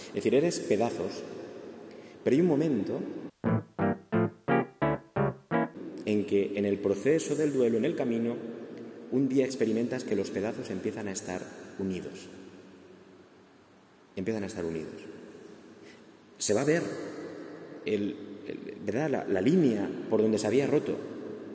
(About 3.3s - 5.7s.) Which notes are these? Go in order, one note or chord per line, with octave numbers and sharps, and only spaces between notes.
A#1 A2 E3
G2 E3 G3 A#3
A2 F3 A3
C#3 F3 A#3 C#4 G4
D2 D3 A3 C#4 E4
C#2 C#3 G3
E3 A#3 C#4 E4